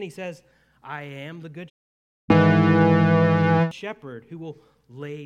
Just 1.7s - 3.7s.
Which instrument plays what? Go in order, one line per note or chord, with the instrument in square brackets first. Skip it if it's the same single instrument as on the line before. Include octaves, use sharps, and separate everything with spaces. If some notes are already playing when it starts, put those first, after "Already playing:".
[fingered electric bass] G#2 D#3 G#3 [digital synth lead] E3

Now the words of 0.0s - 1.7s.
he says, I am the good